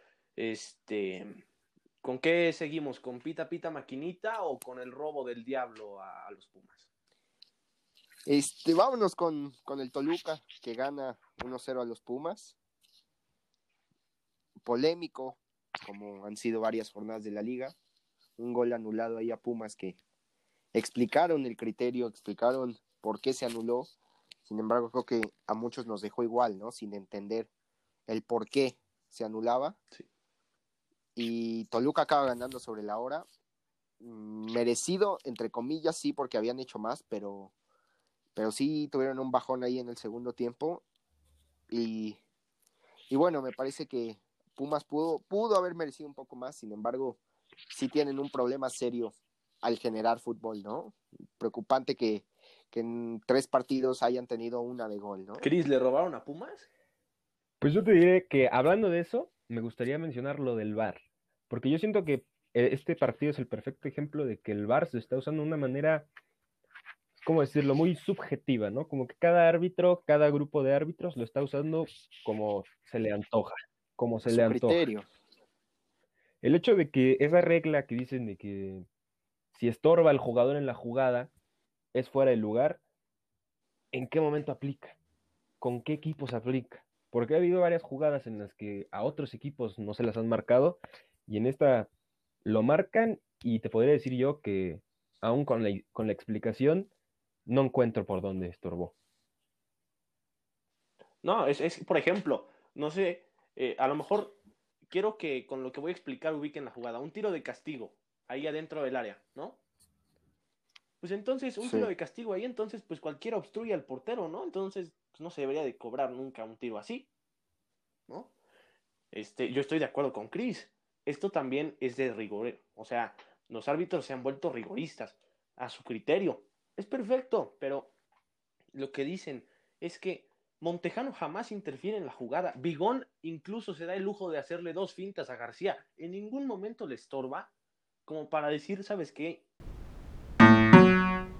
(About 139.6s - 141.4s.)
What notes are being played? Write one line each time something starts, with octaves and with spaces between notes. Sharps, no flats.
A2
F#3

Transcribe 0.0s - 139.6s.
Este, ¿con qué seguimos? ¿Con pita pita maquinita o con el robo del diablo a, los Pumas? Este, vámonos con, con el Toluca, que gana 1-0 a los Pumas. Polémico, como han sido varias jornadas de la liga. Un gol anulado ahí a Pumas que explicaron el criterio, explicaron por qué se anuló sin embargo, creo que a muchos nos dejó igual, ¿no? Sin entender el por qué se anulaba. Sí. Y Toluca acaba ganando sobre la hora. Mm, merecido, entre comillas, sí, porque habían hecho más, pero, pero sí tuvieron un bajón ahí en el segundo tiempo. Y, y bueno, me parece que Pumas pudo, pudo haber merecido un poco más, sin embargo, sí tienen un problema serio al generar fútbol, ¿no? Preocupante que, que en tres partidos hayan tenido una de gol, ¿no? Cris, ¿le robaron a Pumas? Pues yo te diré que hablando de eso, me gustaría mencionar lo del VAR, porque yo siento que eh, este partido es el perfecto ejemplo de que el VAR se está usando de una manera, ¿cómo decirlo?, muy subjetiva, ¿no? Como que cada árbitro, cada grupo de árbitros lo está usando como se le antoja, como se le antoja. Criterio. El hecho de que esa regla que dicen de que si estorba el jugador en la jugada es fuera de lugar, ¿en qué momento aplica? ¿Con qué equipos aplica? Porque ha habido varias jugadas en las que a otros equipos no se las han marcado y en esta lo marcan y te podría decir yo que aún con la, con la explicación no encuentro por dónde estorbó. No, es, por ejemplo, no sé, eh, a lo mejor quiero que con lo que voy a explicar ubiquen la jugada. Un tiro de castigo ahí adentro del área, ¿no? Pues entonces, un tiro de castigo ahí, entonces, pues cualquiera obstruye al portero, ¿no? Entonces, pues no se debería de cobrar nunca un tiro así, ¿no? Este, yo estoy de acuerdo con Chris. Esto también es de rigor, o sea, los árbitros se han vuelto rigoristas a su criterio. Es perfecto, pero lo que dicen es que Montejano jamás interfiere en la jugada. Bigón incluso se da el lujo de hacerle dos fintas a García. En ningún momento le estorba como para decir, ¿sabes qué?